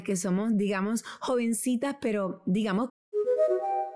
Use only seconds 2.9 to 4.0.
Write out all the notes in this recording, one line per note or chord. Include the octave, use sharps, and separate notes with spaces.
G#4
B4
D#5
F#4
G5